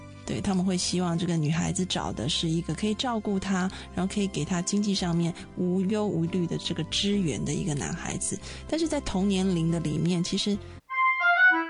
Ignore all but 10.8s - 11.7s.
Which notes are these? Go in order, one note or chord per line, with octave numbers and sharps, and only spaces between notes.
C6
F5
F#5
E4